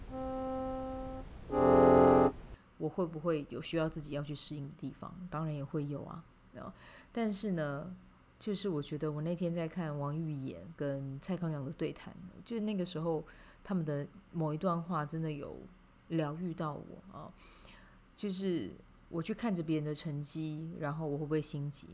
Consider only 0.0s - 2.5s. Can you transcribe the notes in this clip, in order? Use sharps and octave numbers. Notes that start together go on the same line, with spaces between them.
C4
F2 C3 C4 D4 G#4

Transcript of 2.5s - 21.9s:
我会不会有需要自己要去适应的地方？当然也会有啊。但是呢，就是我觉得我那天在看王玉妍跟蔡康永的对谈，就那个时候他们的某一段话真的有疗愈到我啊。就是我去看着别人的成绩，然后我会不会心急？